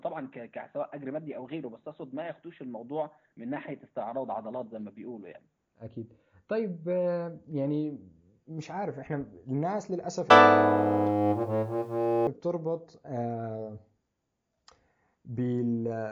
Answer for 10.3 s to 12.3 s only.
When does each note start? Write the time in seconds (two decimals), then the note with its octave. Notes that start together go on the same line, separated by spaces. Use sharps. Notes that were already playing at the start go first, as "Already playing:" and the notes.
Already playing: G#2 B3 E4 A4 D5
11.32 A#2
11.43 A2
11.64 A#2
11.85 A#2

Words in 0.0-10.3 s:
طبعا ك- ك- سواء أجر مادي أو غيره بس اقصد ما ياخدوش الموضوع من ناحية استعراض عضلات زي ما بيقولوا يعني أكيد. طيب آه، يعني مش عارف إحنا الناس للأسف